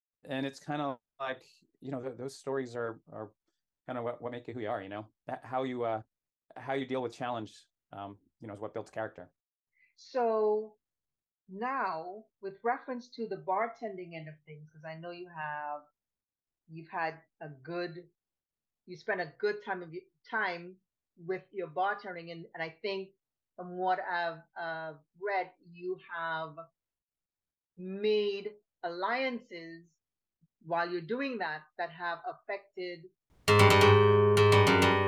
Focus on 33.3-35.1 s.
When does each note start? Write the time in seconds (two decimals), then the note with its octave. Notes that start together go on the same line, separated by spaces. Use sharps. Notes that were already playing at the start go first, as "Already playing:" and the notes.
33.48 G#2
33.59 G2
33.70 G2
33.81 G#2
34.37 G#2
34.52 G2
34.67 F#2
34.82 G2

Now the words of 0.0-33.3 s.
and it's kind of like you know th- those stories are are kind of what, what make you who you are. You know that, how you uh how you deal with challenge. Um, you know is what builds character. So now, with reference to the bartending end of things, because I know you have you've had a good you spent a good time of your time with your bartending and, and i think from what i've uh, read you have made alliances while you're doing that that have affected